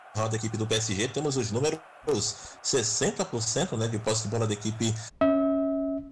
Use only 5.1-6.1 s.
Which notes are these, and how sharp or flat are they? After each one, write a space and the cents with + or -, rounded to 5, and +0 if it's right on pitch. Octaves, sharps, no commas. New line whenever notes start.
C#4 +0 E5 -35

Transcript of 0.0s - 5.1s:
roda a equipe do PSG, temos os números 60% né, de posse de bola da equipe